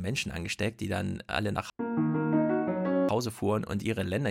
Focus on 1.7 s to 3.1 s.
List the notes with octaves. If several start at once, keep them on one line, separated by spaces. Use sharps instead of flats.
A#3
D#3
A#3
D#4
F#4
F#3
C#4